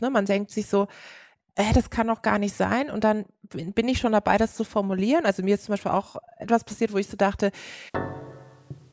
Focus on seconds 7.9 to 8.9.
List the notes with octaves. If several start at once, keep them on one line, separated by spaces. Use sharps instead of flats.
G1 C3 F#3 A5